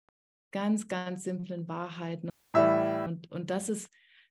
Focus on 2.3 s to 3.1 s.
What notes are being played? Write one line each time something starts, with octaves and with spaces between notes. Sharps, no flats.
A2 E3 G3 E5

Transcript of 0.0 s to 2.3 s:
ganz, ganz simplen Wahrheiten.